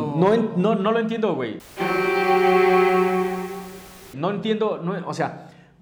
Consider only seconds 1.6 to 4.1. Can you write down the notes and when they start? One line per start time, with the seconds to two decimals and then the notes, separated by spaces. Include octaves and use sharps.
1.76 F#3 G4